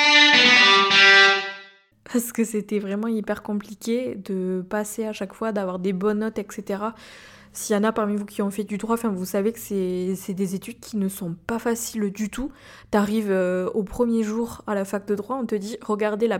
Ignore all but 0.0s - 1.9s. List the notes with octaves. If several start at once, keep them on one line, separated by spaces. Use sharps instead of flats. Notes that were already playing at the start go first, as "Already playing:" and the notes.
Already playing: D4
B3
B3
G3
G3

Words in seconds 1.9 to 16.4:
parce que c'était vraiment hyper compliqué de passer à chaque fois, d'avoir des bonnes notes, etc. S'il y en a parmi vous qui ont fait du droit, enfin, vous savez que c'est des études qui ne sont pas faciles du tout. T'arrives euh, au premier jour à la fac de droit, on te dit regardez la